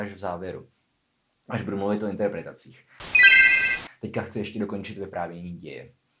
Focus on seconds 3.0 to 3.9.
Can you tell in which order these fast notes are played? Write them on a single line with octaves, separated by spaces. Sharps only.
D#7 B6 G6 E7 C7